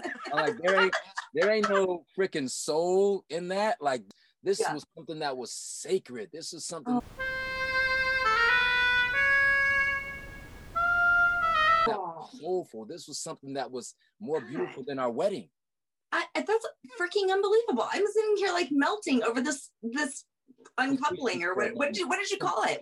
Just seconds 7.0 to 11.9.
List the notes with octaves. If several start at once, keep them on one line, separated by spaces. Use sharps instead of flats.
C5
A4
A#4
B4
C#5
F5
E5
D#5
E5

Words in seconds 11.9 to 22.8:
that was soulful this was something that was more beautiful than our wedding I, that's freaking unbelievable. I'm sitting here like melting over this this uncoupling or what, what did you what did you call it?